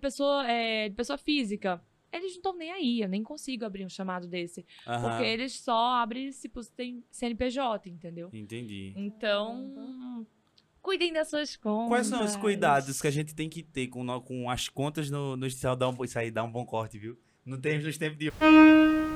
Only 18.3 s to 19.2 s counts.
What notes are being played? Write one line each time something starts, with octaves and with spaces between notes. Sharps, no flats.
D#4